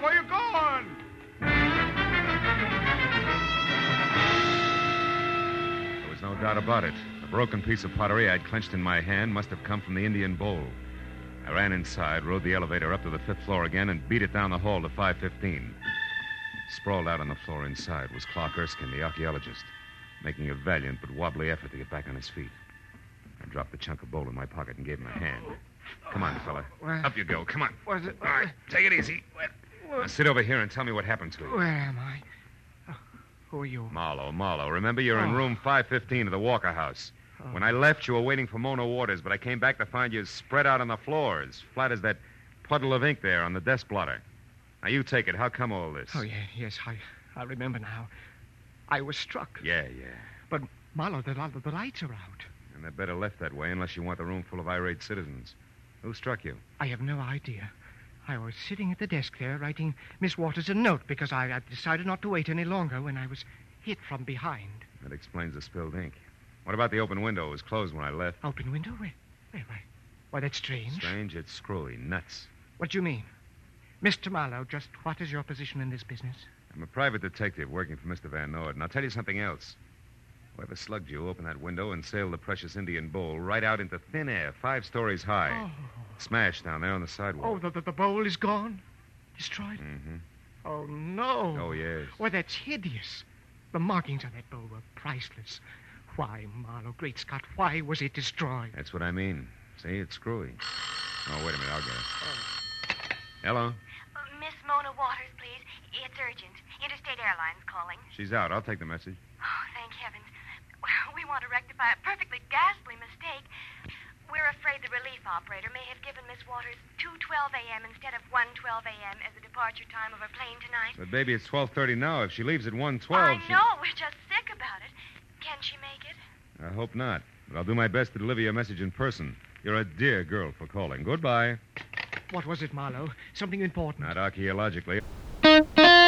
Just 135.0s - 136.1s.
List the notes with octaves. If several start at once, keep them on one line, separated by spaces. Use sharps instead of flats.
D#4
D#4
F4